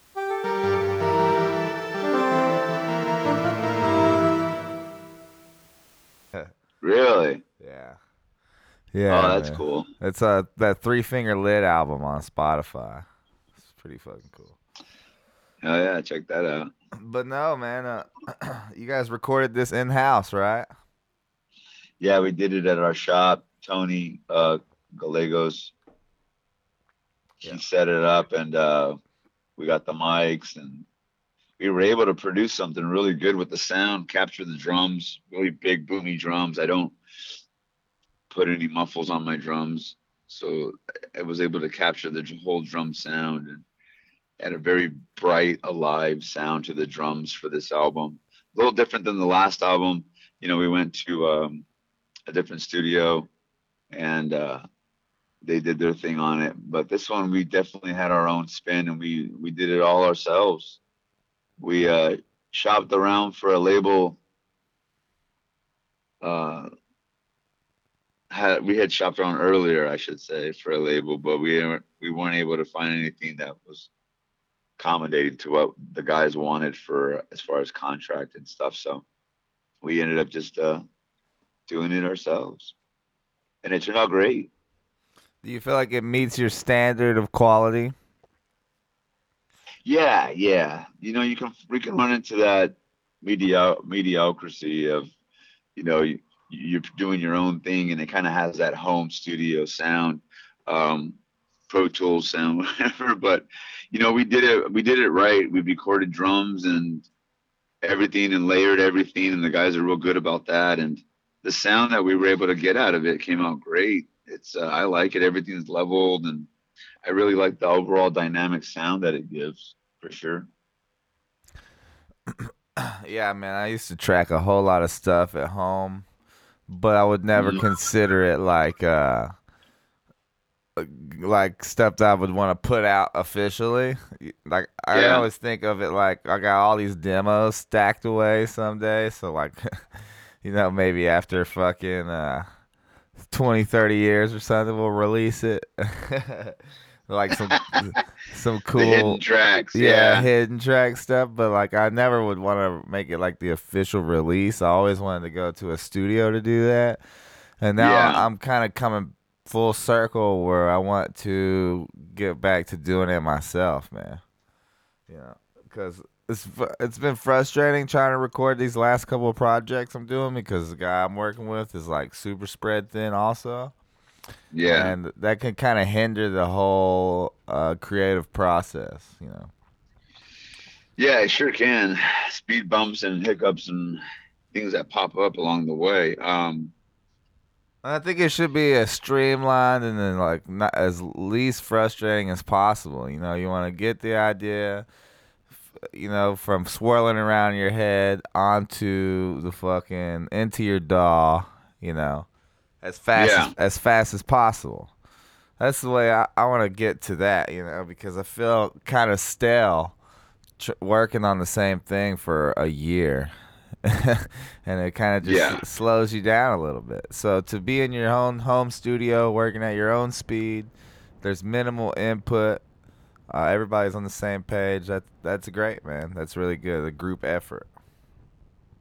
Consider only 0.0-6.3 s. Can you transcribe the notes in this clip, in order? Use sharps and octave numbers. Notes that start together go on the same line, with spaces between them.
G4
A4
G3 A#4
G2
A4
G2
E3 A#4
G3
E3
A4
A4
G3
D4
C4 A4
E3
A4
E3
A#3
E3
A2 D4
A2 F4
A#3 E4
G2 E4
E3
E3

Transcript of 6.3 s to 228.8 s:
really? Yeah. Yeah. Oh, that's man. cool. It's a that three finger lid album on Spotify. It's pretty fucking cool. Oh yeah, check that out. But no, man, uh, you guys recorded this in house, right? Yeah, we did it at our shop. Tony uh, Gallegos, he yeah. set it up, and uh, we got the mics and we were able to produce something really good with the sound, capture the drums, really big boomy drums. I don't put any muffles on my drums, so I was able to capture the whole drum sound and add a very bright, alive sound to the drums for this album. A little different than the last album. You know, we went to um, a different studio and uh, they did their thing on it. But this one, we definitely had our own spin and we we did it all ourselves we uh, shopped around for a label. Uh, had we had shopped around earlier, I should say, for a label, but we we weren't able to find anything that was accommodating to what the guys wanted for as far as contract and stuff. So we ended up just uh, doing it ourselves, and it turned out great. Do you feel like it meets your standard of quality? Yeah, yeah. You know, you can we can run into that medio mediocrity of, you know, you, you're doing your own thing, and it kind of has that home studio sound, um, Pro Tools sound, whatever. But you know, we did it. We did it right. We recorded drums and everything, and layered everything, and the guys are real good about that. And the sound that we were able to get out of it came out great. It's uh, I like it. Everything's leveled and I really like the overall dynamic sound that it gives for sure. yeah, man, I used to track a whole lot of stuff at home, but I would never mm-hmm. consider it like uh like stuff that I would want to put out officially. Like I Yeah. always think of it like I got all these demos stacked away someday. So like, you know, maybe after fucking uh, 20, 30 years or something, we'll release it. like some some cool hidden tracks. yeah, Yeah. hidden track stuff, but like I never would want to make it like the official release. I always wanted to go to a studio to do that. And now Yeah. I'm kind of coming full circle where I want to get back to doing it myself, man. You know, cuz it's it's been frustrating trying to record these last couple of projects I'm doing because the guy I'm working with is like super spread thin also Yeah. and that can kind of hinder the whole uh, creative process, you know. Yeah, it sure can. Speed bumps and hiccups and things that pop up along the way. Um, I think it should be as streamlined and then like not as least frustrating as possible. You know, you want to get the idea, you know, from swirling around your head onto the fucking into your DAW. You know, as fast Yeah. as, as fast as possible. That's the way I, I want to get to that. You know, because I feel kind of stale tr- working on the same thing for a year. and it kind of just Yeah. slows you down a little bit. So to be in your own home studio, working at your own speed, there's minimal input. Uh, everybody's on the same page. That that's great, man. That's really good. A group effort.